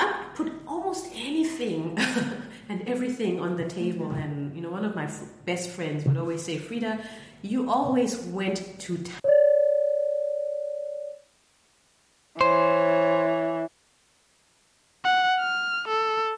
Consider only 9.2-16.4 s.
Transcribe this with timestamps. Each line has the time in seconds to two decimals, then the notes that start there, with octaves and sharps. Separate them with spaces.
9.24 C#5 D5
12.41 E3 C5 C#5
15.04 F#5
15.40 F6
15.88 A4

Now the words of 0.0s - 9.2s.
I would put almost anything. and everything on the table. And you know, one of my f- best friends would always say, "Frida, you always went to